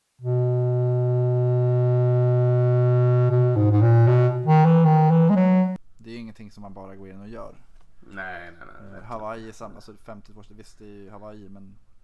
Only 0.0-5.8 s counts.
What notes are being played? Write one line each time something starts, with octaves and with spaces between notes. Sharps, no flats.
B2
B2
G#2
G#2
A#2
B2
D#3
E3
D#3
E3
G#3
F#3